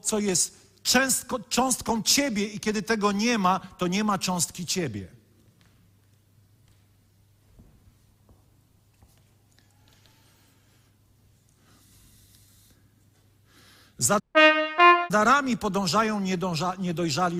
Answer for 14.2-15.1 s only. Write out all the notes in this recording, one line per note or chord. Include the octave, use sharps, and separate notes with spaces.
D#4
F4